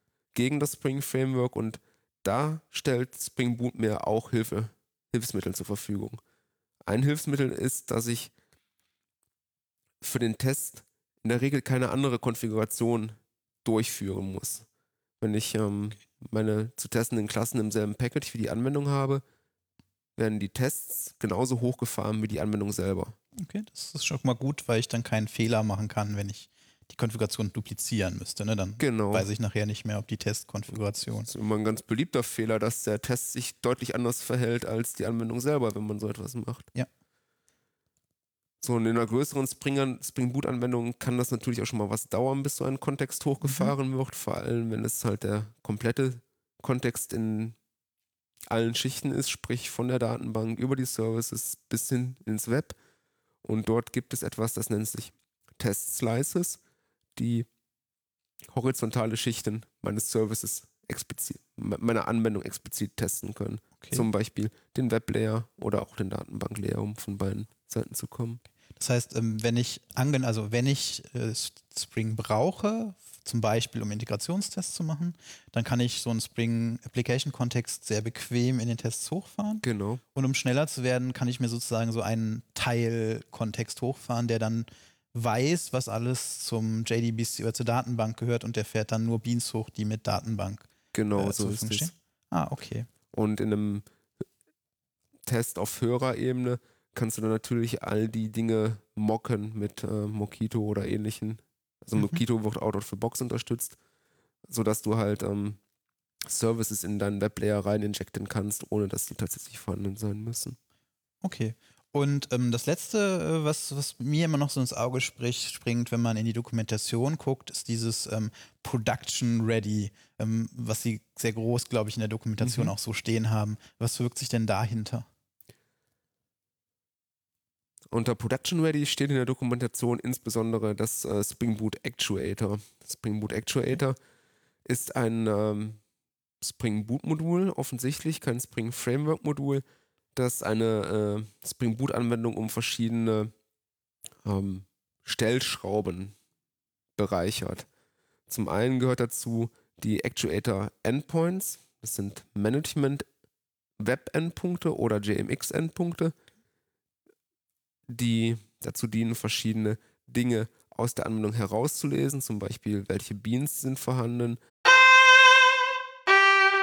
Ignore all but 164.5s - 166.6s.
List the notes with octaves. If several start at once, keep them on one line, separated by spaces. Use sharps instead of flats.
C5
G4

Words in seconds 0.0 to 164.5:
gegen das Spring Framework und da stellt Spring Boot mir auch Hilfe, Hilfsmittel zur Verfügung. Ein Hilfsmittel ist, dass ich für den Test in der Regel keine andere Konfiguration durchführen muss. Wenn ich ähm, meine zu testenden Klassen im selben Package wie die Anwendung habe, werden die Tests genauso hochgefahren wie die Anwendung selber. Okay, das ist schon mal gut, weil ich dann keinen Fehler machen kann, wenn ich die Konfiguration duplizieren müsste. Ne? Dann genau. weiß ich nachher nicht mehr, ob die Testkonfiguration. Das ist immer ein ganz beliebter Fehler, dass der Test sich deutlich anders verhält als die Anwendung selber, wenn man so etwas macht. Ja. So, und in einer größeren Spring, Spring Boot-Anwendung kann das natürlich auch schon mal was dauern, bis so ein Kontext hochgefahren mhm. wird, vor allem wenn es halt der komplette Kontext in allen Schichten ist, sprich von der Datenbank über die Services bis hin ins Web. Und dort gibt es etwas, das nennt sich Test Slices, die horizontale Schichten meines Services explizit, meiner Anwendung explizit testen können. Okay. Zum Beispiel den Weblayer oder auch den Datenbanklayer, um von beiden Seiten zu kommen. Das heißt, ähm, wenn ich angen also wenn ich äh, Spring brauche, zum Beispiel um Integrationstests zu machen, dann kann ich so einen Spring Application Kontext sehr bequem in den Tests hochfahren. Genau. Und um schneller zu werden, kann ich mir sozusagen so einen Teil-Kontext hochfahren, der dann weiß, was alles zum JDBC oder zur Datenbank gehört und der fährt dann nur Beans hoch, die mit Datenbank genau äh, so ist es. Ah, okay. Und in einem Test auf höherer Ebene kannst du dann natürlich all die Dinge mocken mit äh, Mockito oder ähnlichen. Also mhm. Mockito wird out of the box unterstützt, sodass du halt ähm, Services in deinen Weblayer rein injecten kannst, ohne dass die tatsächlich vorhanden sein müssen. Okay. Und ähm, das letzte, äh, was, was mir immer noch so ins Auge spricht, springt, wenn man in die Dokumentation guckt, ist dieses ähm, Production Ready, ähm, was sie sehr groß, glaube ich, in der Dokumentation mhm. auch so stehen haben. Was wirkt sich denn dahinter? Unter Production Ready steht in der Dokumentation insbesondere das äh, Spring Boot Actuator. Spring Boot Actuator ist ein ähm, Spring Boot Modul, offensichtlich kein Spring Framework Modul, das eine äh, Spring Boot Anwendung um verschiedene ähm, Stellschrauben bereichert. Zum einen gehört dazu die Actuator Endpoints, das sind Management Web Endpunkte oder JMX Endpunkte die dazu dienen, verschiedene Dinge aus der Anwendung herauszulesen, zum Beispiel welche Beans sind vorhanden,